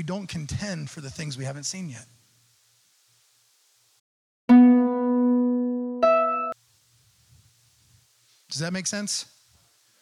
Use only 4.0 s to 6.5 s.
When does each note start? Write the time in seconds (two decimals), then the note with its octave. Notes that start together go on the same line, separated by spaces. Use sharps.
4.49 B3
6.03 E5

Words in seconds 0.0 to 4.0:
don't contend for the things we haven't seen yet.